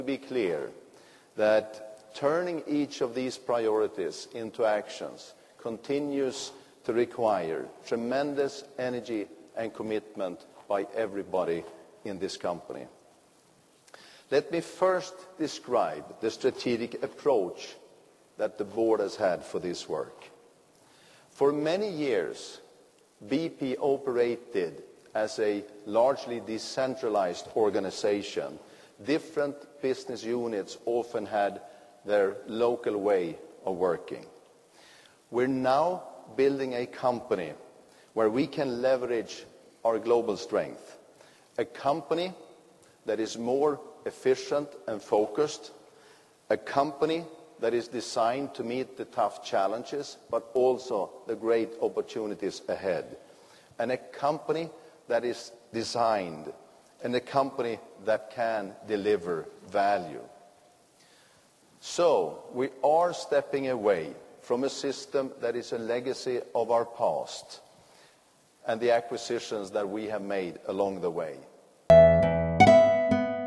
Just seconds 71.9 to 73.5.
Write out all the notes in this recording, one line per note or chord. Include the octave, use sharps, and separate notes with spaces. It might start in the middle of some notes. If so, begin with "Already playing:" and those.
Already playing: E2 E5
E2
F#5
B3 E5
B3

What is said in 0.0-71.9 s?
be clear that turning each of these priorities into actions continues to require tremendous energy and commitment by everybody in this company. Let me first describe the strategic approach that the board has had for this work. For many years, BP operated as a largely decentralized organization. Different business units often had their local way of working. We're now building a company where we can leverage our global strength, a company that is more efficient and focused, a company that is designed to meet the tough challenges, but also the great opportunities ahead, and a company that is designed and a company that can deliver value. So we are stepping away from a system that is a legacy of our past and the acquisitions that we have made along the way.